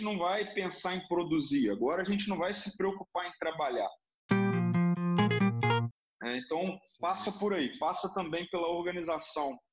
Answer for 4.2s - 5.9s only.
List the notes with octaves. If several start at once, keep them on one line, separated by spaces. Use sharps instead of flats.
A#2 G3 G4
F3
F3
F3
A#2 G#3 G#4
G#4
A#2 G3 G4
A#2 G#4
A#4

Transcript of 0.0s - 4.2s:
não vai pensar em produzir, agora a gente não vai se preocupar em trabalhar.